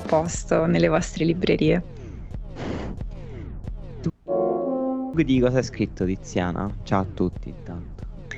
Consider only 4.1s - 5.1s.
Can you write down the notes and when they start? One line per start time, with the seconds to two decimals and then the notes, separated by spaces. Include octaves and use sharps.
4.28 F2 D#3 A3 F4 F#4 C#5
4.64 C4